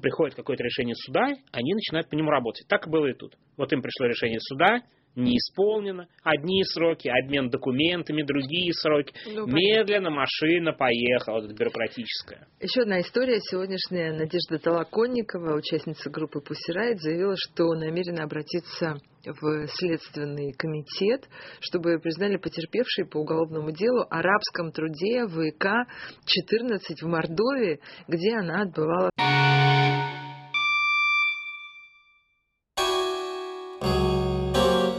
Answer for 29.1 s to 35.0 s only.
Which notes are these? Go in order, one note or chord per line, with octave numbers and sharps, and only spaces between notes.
C#3 D4 F#4 F#5 A#5
D6
D4 E4 F#4 E5 G5 G#5
C#2 F#3 G#4
F#3 A#3 C4 C#4 G4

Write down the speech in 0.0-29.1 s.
приходит какое-то решение суда, они начинают по нему работать. Так было и тут. Вот им пришло решение суда, не исполнено. Одни сроки, обмен документами, другие сроки. Ну, Медленно машина поехала, вот бюрократическая. Еще одна история. Сегодняшняя Надежда Толоконникова, участница группы Пусирайт, заявила, что намерена обратиться в Следственный комитет, чтобы признали потерпевшие по уголовному делу арабском труде ВК-14 в Мордовии, где она отбывала